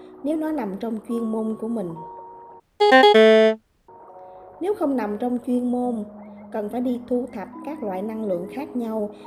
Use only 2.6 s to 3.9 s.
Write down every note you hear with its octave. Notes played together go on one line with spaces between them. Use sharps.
G#4
C4
G#4
A3